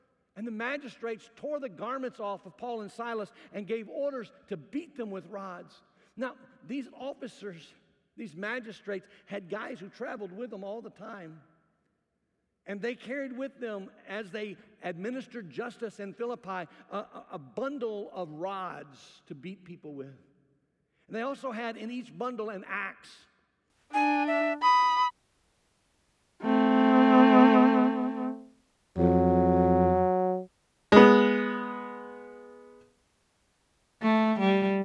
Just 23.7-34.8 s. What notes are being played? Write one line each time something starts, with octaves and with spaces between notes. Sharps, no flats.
D4 G#5
E5
B5 D#6
A3 C4
F2 F#3
G#3 B3
A3
G3